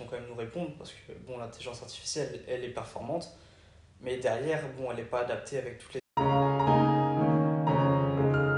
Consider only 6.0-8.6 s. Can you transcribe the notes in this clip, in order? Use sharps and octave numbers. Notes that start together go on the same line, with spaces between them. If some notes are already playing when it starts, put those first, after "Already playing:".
C#3 G#3 C#4 A#5
F5
G#5
A#5
C#3 A#3 D#4 G#5
D#3 A#3 C#4
F2 C#3 G#3 C#4 A#5
C#3 G#3 D#4
F6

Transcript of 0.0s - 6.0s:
vont quand même nous répondre parce que bon l'intelligence artificielle elle est performante Mais derrière, bon, elle n'est pas adaptée avec toutes les